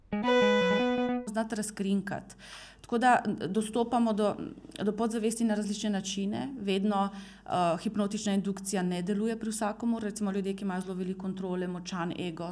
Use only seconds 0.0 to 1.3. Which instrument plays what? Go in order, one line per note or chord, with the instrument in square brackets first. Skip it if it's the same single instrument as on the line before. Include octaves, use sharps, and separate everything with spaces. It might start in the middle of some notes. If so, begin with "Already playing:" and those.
[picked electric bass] G#3
[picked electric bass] B3 [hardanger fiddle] B4
[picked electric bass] G#3
F#3
G#3
B3
B3
B3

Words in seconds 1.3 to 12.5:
znati razkrinkati. Tako da dostopamo do, do podzavesti na različne načine, vedno uh, hipnotična indukcija ne deluje pri vsakomur. Recimo ljudje, ki imajo zelo veliko kontrole, močan ego,